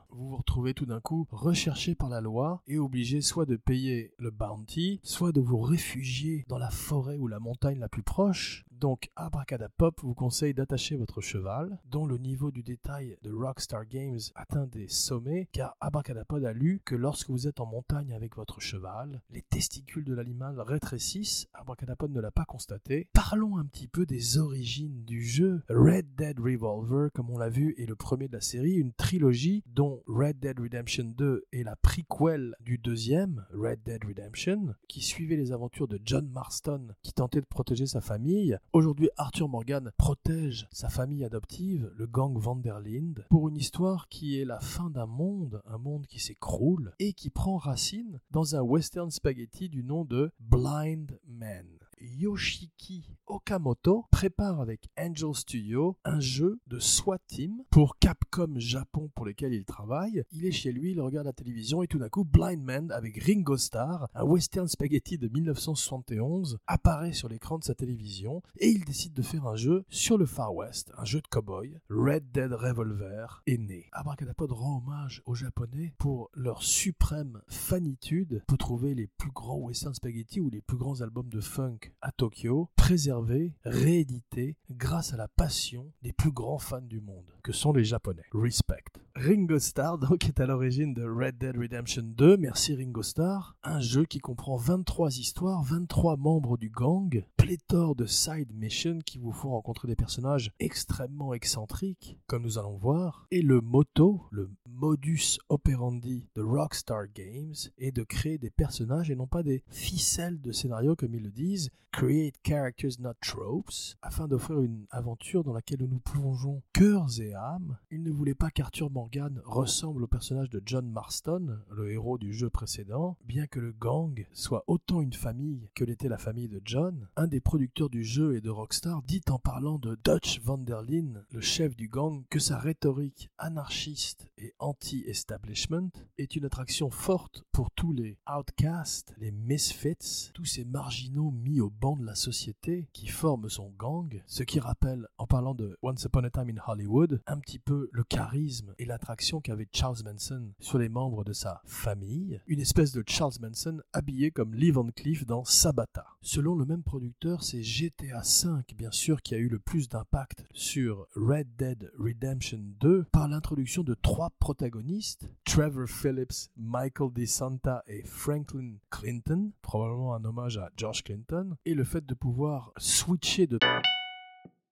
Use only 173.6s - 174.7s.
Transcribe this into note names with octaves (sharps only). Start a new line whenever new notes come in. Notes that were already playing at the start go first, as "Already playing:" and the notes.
B1 B2 G3 B3 D4 F#5
F#5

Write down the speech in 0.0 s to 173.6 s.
Vous vous retrouvez tout d'un coup recherché par la loi et obligé soit de payer le bounty, soit de vous réfugier dans la forêt ou la montagne la plus proche. Donc, Abracadapop vous conseille d'attacher votre cheval, dont le niveau du détail de Rockstar Games atteint des sommets, car Abracadapod a lu que lorsque vous êtes en montagne avec votre cheval, les testicules de l'animal rétrécissent. Abracadapod ne l'a pas constaté. Parlons un petit peu des origines du jeu. Red Dead Revolver, comme on l'a vu, est le premier de la série, une trilogie dont Red Dead Redemption 2 est la prequel du deuxième, Red Dead Redemption, qui suivait les aventures de John Marston, qui tentait de protéger sa famille. Aujourd'hui, Arthur Morgan protège sa famille adoptive, le gang Vanderlinde, pour une histoire qui est la fin d'un monde, un monde qui s'écroule et qui prend racine dans un western spaghetti du nom de Blind Man. Yoshiki Okamoto prépare avec Angel Studio un jeu de SWAT Team pour Capcom Japon pour lequel il travaille. Il est chez lui, il regarde la télévision et tout d'un coup Blind Man avec Ringo Starr, un western spaghetti de 1971, apparaît sur l'écran de sa télévision et il décide de faire un jeu sur le Far West, un jeu de cowboy. Red Dead Revolver est né. Abracadapod rend hommage aux Japonais pour leur suprême fanitude pour trouver les plus grands western spaghetti ou les plus grands albums de funk à Tokyo, préservés, réédités grâce à la passion des plus grands fans du monde, que sont les Japonais. Respect. Ringo Starr donc est à l'origine de Red Dead Redemption 2, merci Ringo Starr, un jeu qui comprend 23 histoires, 23 membres du gang, pléthore de side missions qui vous font rencontrer des personnages extrêmement excentriques, comme nous allons voir, et le motto, le modus operandi de Rockstar Games est de créer des personnages et non pas des ficelles de scénario comme ils le disent, create characters not tropes, afin d'offrir une aventure dans laquelle nous plongeons cœurs et âmes. Il ne voulait pas qu'Arthur Morgan ressemble au personnage de John Marston, le héros du jeu précédent, bien que le gang soit autant une famille que l'était la famille de John. Un des producteurs du jeu et de Rockstar dit en parlant de Dutch Van der Linde, le chef du gang, que sa rhétorique anarchiste et anti-establishment, est une attraction forte pour tous les outcasts, les misfits, tous ces marginaux mis au banc de la société qui forment son gang, ce qui rappelle, en parlant de Once Upon a Time in Hollywood, un petit peu le charisme et l'attraction qu'avait Charles Manson sur les membres de sa famille, une espèce de Charles Manson habillé comme Lee Van Cleef dans Sabata. Selon le même producteur, c'est GTA V bien sûr qui a eu le plus d'impact sur Red Dead Redemption 2 par l'introduction de trois protagonistes, Trevor Phillips, Michael DeSanta et Franklin Clinton, probablement un hommage à George Clinton, et le fait de pouvoir switcher de